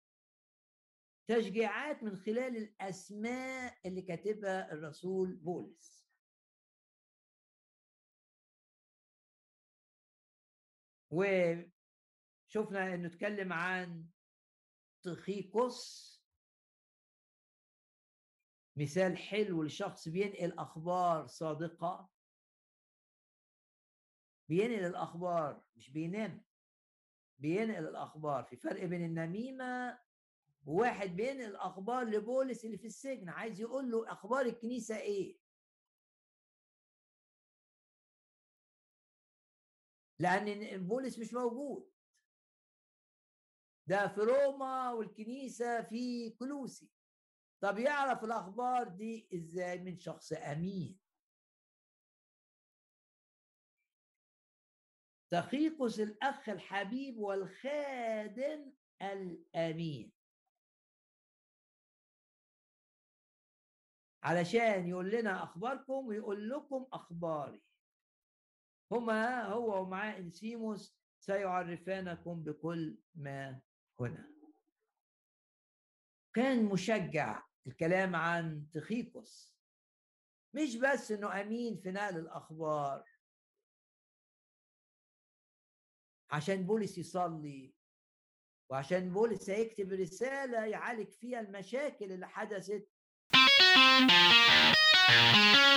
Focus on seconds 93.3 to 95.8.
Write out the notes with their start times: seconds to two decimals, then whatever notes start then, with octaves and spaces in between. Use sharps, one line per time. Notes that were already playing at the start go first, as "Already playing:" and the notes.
93.35 C4
93.47 C#5
93.60 F#4
93.76 C4
94.09 F3
94.31 A#3
94.48 D#2
94.74 D#5
94.94 F#4
95.09 A#2
95.35 G#3
95.54 C#4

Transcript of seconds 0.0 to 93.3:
تشجيعات من خلال الأسماء اللي كاتبها الرسول بولس. وشفنا إنه اتكلم عن تخيكوس مثال حلو لشخص بينقل أخبار صادقة. بينقل الأخبار مش بينام بينقل الأخبار. في فرق بين النميمة وواحد بينقل الأخبار لبولس اللي في السجن عايز يقول له أخبار الكنيسة إيه؟ لأن بولس مش موجود. ده في روما والكنيسة في كلوسي. طب يعرف الأخبار دي إزاي من شخص أمين؟ تخيقس الأخ الحبيب والخادم الأمين. علشان يقول لنا أخباركم ويقول لكم أخباري. هما هو ومعاه إنسيموس سيعرفانكم بكل ما هنا. كان مشجع الكلام عن تخيكوس مش بس إنه أمين في نقل الأخبار. عشان بولس يصلي وعشان بولس هيكتب رسالة يعالج فيها المشاكل اللي حدثت